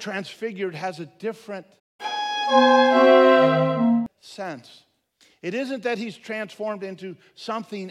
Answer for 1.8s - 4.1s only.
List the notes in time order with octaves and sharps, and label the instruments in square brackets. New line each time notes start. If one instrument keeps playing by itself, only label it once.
[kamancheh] G#5
[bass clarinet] B3 [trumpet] C5
[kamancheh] C4 E5 [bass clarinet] F#4
[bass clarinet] D#3
A#3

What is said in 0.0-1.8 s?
transfigured has a different